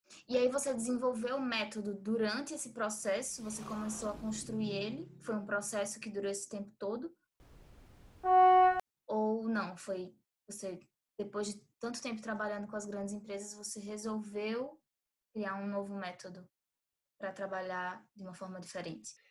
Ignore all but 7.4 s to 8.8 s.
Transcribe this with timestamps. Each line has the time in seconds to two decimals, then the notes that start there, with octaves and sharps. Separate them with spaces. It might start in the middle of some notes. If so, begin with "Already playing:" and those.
8.25 F#4